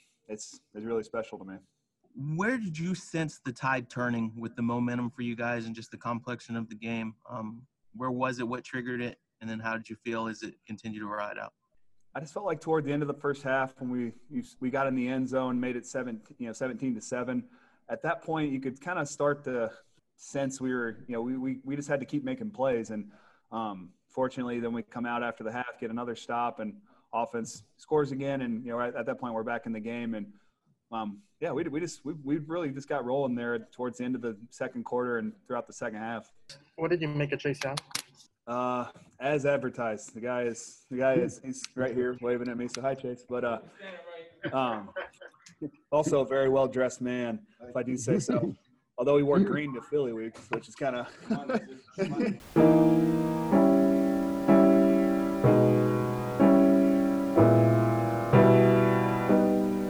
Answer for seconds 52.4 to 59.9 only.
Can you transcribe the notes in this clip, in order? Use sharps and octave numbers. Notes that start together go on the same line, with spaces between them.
E3 A#3 D#4
G3 C#4 E4
G3 C#4 E4
B2 G#3 D#4
G3 C#4 E4
A#2 G#3 B3 E4
B2 G3 B3 E4
G3 B3 D#4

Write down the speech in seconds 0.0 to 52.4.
it's it's really special to me. Where did you sense the tide turning with the momentum for you guys and just the complexion of the game? Um, where was it? What triggered it? And then how did you feel as it continued to ride out? I just felt like toward the end of the first half when we we got in the end zone, made it seven, you know, seventeen to seven. At that point, you could kind of start to sense we were, you know, we we, we just had to keep making plays, and um, fortunately, then we come out after the half, get another stop, and offense scores again, and you know, at, at that point, we're back in the game, and um, yeah, we we just we, we really just got rolling there towards the end of the second quarter and throughout the second half. What did you make of Chase Young? Uh, as advertised, the guy is the guy is he's right here waving at me. So hi, Chase. But uh, um, also a very well dressed man, if I do say so. Although he wore green to Philly week, which is kind of